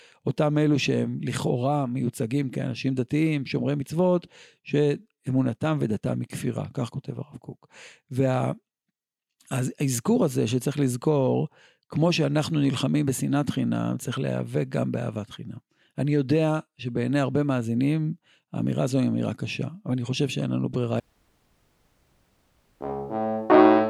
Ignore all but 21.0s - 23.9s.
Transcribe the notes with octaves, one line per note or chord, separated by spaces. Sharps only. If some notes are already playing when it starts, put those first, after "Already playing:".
C#2
A2
A2 D#4 F#4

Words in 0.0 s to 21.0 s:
אותם אלו שהם לכאורה מיוצגים כאנשים דתיים, שומרי מצוות, ש... אמונתם ודתם מכפירה, כך כותב הרב קוק. והאזכור הזה שצריך לזכור, כמו שאנחנו נלחמים בשנאת חינם, צריך להיאבק גם באהבת חינם. אני יודע שבעיני הרבה מאזינים, האמירה הזו היא אמירה קשה, אבל אני חושב שאין לנו ברירה.